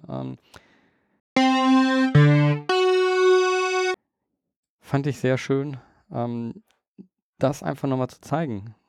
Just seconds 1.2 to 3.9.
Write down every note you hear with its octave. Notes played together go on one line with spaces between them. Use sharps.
C4
D3
F#4